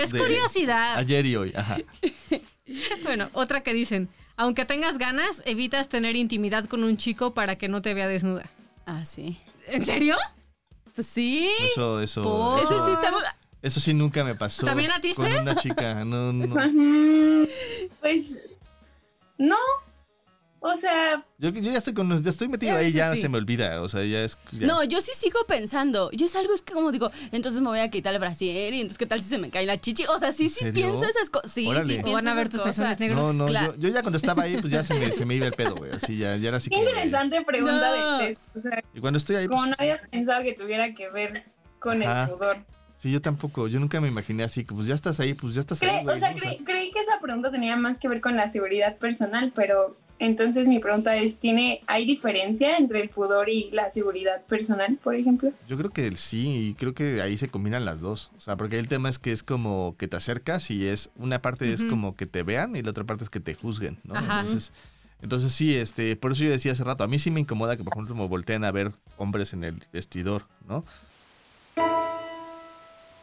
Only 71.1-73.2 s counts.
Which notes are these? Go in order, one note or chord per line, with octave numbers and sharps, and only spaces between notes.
E4 B5